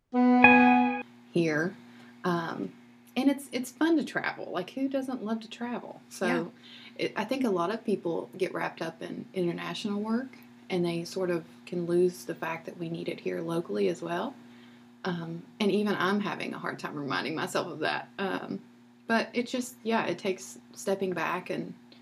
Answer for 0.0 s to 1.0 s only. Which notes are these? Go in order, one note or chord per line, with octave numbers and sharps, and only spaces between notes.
B3
G#5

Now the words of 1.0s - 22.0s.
here. Um, and it's it's fun to travel. Like who doesn't love to travel? So Yeah. it, I think a lot of people get wrapped up in international work and they sort of can lose the fact that we need it here locally as well. Um, and even I'm having a hard time reminding myself of that. Um, but it just, yeah, it takes stepping back and